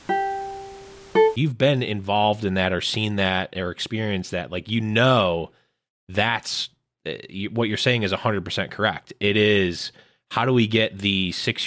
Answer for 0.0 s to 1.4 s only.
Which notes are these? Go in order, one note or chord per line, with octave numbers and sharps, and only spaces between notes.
G4
A4